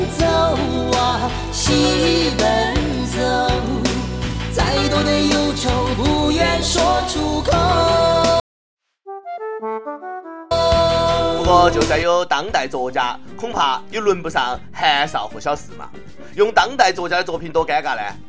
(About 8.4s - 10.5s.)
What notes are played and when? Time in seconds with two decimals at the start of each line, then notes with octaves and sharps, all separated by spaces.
9.06 G4
9.24 F5
9.39 A4
9.61 A3
9.85 D4
10.01 F#4
10.23 E4